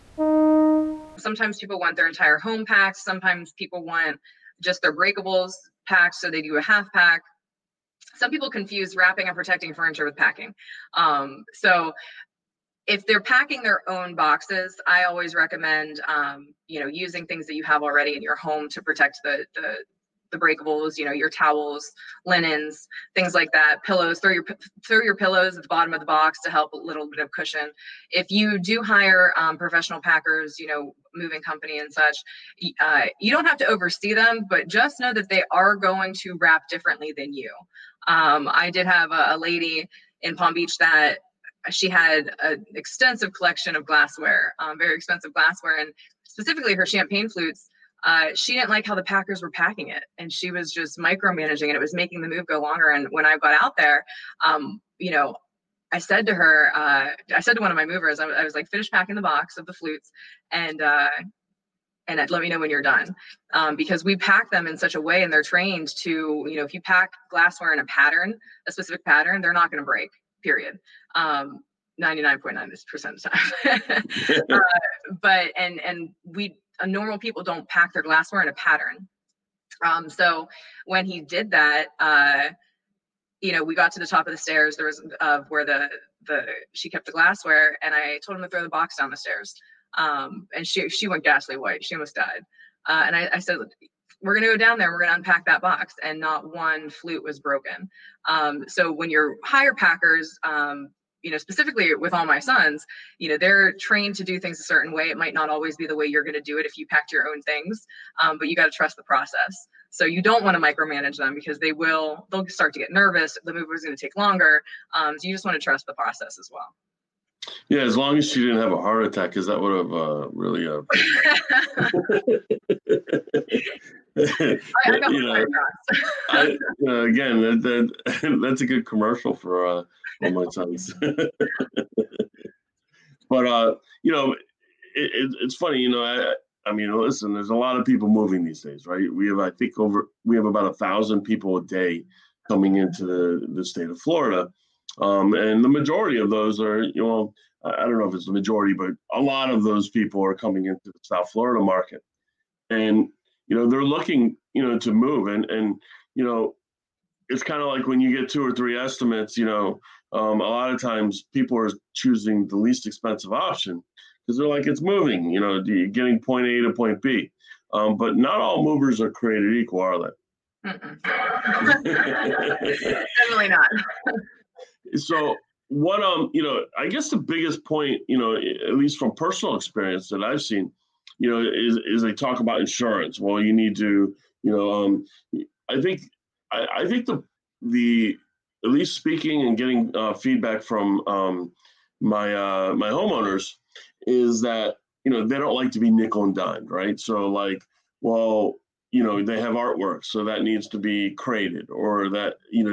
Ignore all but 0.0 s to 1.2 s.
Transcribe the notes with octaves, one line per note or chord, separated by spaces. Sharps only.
D#4